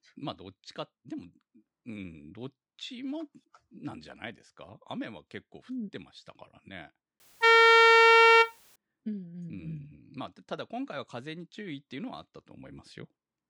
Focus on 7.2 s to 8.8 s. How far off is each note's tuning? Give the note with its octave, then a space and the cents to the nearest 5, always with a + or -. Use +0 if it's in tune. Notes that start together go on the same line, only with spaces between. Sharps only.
A#4 -35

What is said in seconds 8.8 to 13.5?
うんうんううんん。まあ、ただ今回は風に注意っていうのはあったと思いますよ。